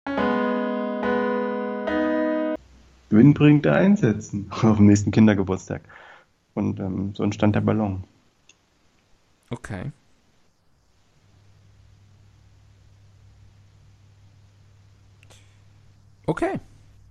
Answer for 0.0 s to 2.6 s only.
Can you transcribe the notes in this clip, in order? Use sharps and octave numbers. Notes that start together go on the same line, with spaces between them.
C#4
G#3 B3
G#3 B3
B3 D#4